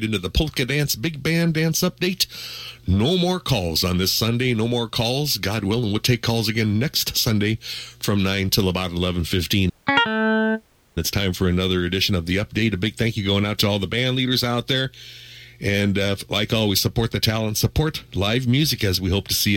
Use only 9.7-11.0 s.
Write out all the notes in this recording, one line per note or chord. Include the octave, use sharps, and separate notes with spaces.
C#4
A#4
A3